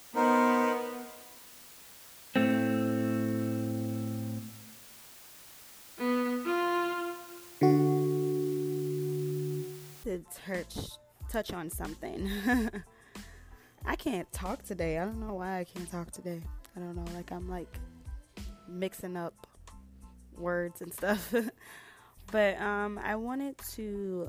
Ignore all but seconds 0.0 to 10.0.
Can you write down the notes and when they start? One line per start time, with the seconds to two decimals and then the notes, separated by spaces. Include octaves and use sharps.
0.16 B3 D#4 A#4 C5
2.36 A2 A3 C4
5.98 B3
6.46 F4
7.61 D3 F#4